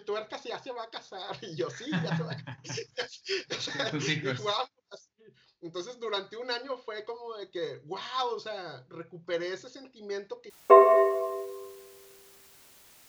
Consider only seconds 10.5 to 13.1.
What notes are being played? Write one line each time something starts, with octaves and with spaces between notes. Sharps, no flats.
G4 B4 E5 C6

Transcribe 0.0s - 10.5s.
tuercas ya se va a casar. Y yo, sí, ya se va a casar. Entonces, durante un año fue como de que, wow, o sea, recuperé ese sentimiento que